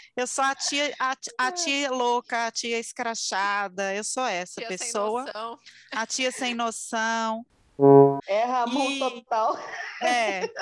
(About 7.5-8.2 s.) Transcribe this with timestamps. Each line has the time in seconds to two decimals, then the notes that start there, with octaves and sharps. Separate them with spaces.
7.81 C#3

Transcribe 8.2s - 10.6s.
Erra a mão e, total. É,